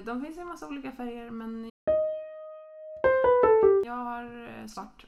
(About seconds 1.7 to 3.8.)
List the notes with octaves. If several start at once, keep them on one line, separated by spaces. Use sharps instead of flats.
D#5
C5
B4
A4
G4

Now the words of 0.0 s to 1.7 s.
de finns i en massa olika färger men